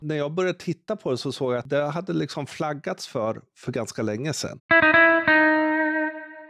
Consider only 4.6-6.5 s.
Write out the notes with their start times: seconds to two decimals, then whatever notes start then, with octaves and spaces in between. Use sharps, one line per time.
4.71 E4
4.82 D#4
4.94 E4
5.28 D#4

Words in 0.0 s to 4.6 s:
När jag började titta på det så såg jag att det hade liksom flaggats för för ganska länge sedan.